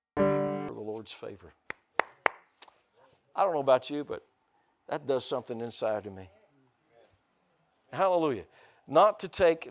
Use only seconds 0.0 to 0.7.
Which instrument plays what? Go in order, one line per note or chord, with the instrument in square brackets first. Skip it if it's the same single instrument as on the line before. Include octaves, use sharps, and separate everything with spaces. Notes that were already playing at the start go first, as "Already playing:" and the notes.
[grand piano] D3 G3